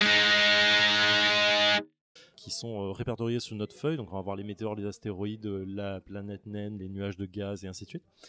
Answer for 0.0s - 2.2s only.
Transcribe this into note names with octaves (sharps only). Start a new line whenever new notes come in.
G#3 D#4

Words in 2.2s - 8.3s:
qui sont répertoriés sur notre feuille. Donc on va voir les météores, les astéroïdes, la planète naine, les nuages de gaz et ainsi de suite.